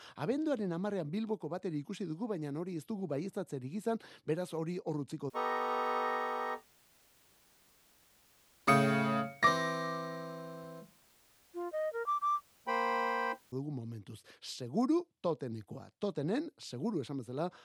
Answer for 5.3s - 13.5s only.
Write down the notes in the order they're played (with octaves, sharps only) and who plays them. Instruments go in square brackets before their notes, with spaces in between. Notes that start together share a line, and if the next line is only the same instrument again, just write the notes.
[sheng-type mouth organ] B3 G4 A4 D#5 A#5 C#6
[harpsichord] A2 F5 G5 [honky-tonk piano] C#3 D#6 C#7
[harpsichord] E3 C4 [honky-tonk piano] D6 A#6
[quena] F4
D#5
A#4
D6
D6
[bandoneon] A#3 C5 G5 B5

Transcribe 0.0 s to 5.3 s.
Abenduaren amarrean bilboko bateri ikusi dugu, baina hori ez dugu baiestatzeri gizan, beraz hori horrutziko